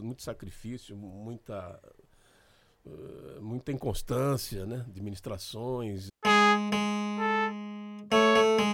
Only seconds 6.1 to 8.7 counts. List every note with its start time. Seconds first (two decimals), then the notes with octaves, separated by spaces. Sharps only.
6.25 G#3 G#4
6.72 G#3
7.19 A4
8.12 A3 C#5
8.36 A3
8.59 G#3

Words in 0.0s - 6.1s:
muito sacrifício, muita eh, muita inconstância, né? Administrações,